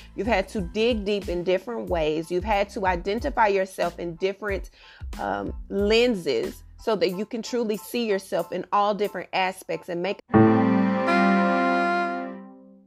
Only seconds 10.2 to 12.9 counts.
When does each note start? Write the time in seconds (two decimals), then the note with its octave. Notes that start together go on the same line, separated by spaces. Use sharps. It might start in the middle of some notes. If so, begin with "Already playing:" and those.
10.34 A2 G3 C4
11.08 F4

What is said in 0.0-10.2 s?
You've had to dig deep in different ways. You've had to identify yourself in different um, lenses so that you can truly see yourself in all different aspects and make